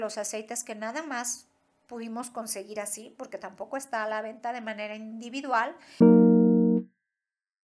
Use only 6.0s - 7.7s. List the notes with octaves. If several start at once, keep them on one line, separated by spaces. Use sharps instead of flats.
F#3 A#3 D#4 A#4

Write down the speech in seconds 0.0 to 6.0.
los aceites que nada más pudimos conseguir así, porque tampoco está a la venta de manera individual.